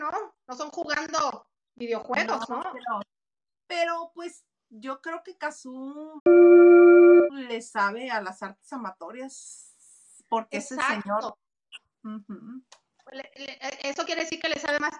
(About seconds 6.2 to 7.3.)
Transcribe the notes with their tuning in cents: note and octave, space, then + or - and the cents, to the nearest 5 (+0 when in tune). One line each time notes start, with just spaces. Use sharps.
F4 +0 D5 +0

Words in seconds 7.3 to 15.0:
le sabe a las artes amatorias porque es el señor. Eso quiere decir que le sabe más